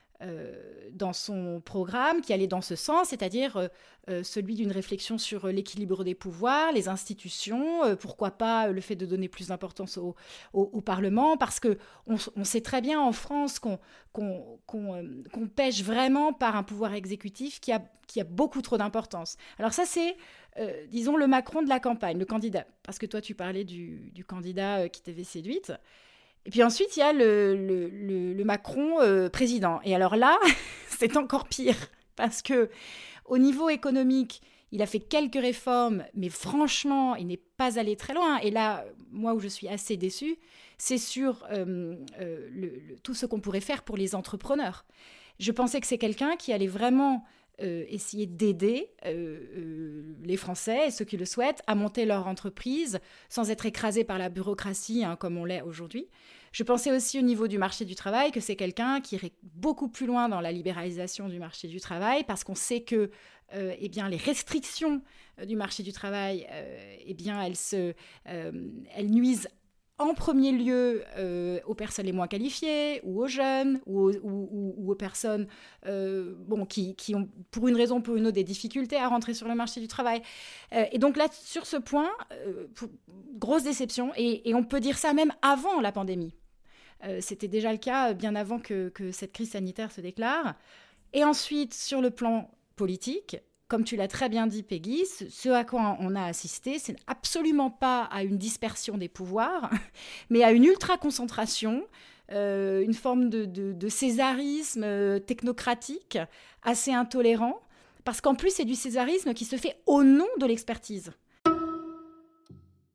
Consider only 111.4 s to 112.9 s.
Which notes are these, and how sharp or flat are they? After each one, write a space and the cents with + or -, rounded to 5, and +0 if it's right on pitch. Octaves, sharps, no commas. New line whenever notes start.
E4 -25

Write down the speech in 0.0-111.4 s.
euh, dans son programme qui allait dans ce sens, c'est-à-dire euh, celui d'une réflexion sur l'équilibre des pouvoirs, les institutions, pourquoi pas le fait de donner plus d'importance au, Parlement, parce que on, sait très bien en France qu'on pêche vraiment par un pouvoir exécutif qui a, beaucoup trop d'importance. Alors ça, c'est euh, disons, le Macron de la campagne, le candidat. Parce que toi, tu parlais du, candidat euh, qui t'avait séduite. Et puis ensuite, il y a le, Macron euh, président. Et alors là, c'est encore pire. Parce que au niveau économique, il a fait quelques réformes, mais franchement, il n'est pas allé très loin. Et là, moi où je suis assez déçue, c'est sur tout ce qu'on pourrait faire pour les entrepreneurs. Je pensais que c'est quelqu'un qui allait vraiment euh, essayer d'aider euh, euh, les Français et ceux qui le souhaitent à monter leur entreprise sans être écrasés par la bureaucratie hein, comme on l'est aujourd'hui. Je pensais aussi au niveau du marché du travail que c'est quelqu'un qui irait beaucoup plus loin dans la libéralisation du marché du travail parce qu'on sait que eh bien, les restrictions du marché du travail, eh bien, elles, se, elles nuisent en premier lieu euh, aux personnes les moins qualifiées, ou aux jeunes, ou aux, personnes euh, bon, qui, ont, pour une raison ou pour une autre, des difficultés à rentrer sur le marché du travail. Euh, et donc là, sur ce point, grosse déception, et, on peut dire ça même avant la pandémie. C'était déjà le cas bien avant que cette crise sanitaire se déclare. Et ensuite, sur le plan politique, comme tu l'as très bien dit, Peggy, ce à quoi on a assisté, c'est absolument pas à une dispersion des pouvoirs, mais à une ultra-concentration, euh, une forme de, césarisme euh, technocratique assez intolérant, parce qu'en plus, c'est du césarisme qui se fait au nom de l'expertise.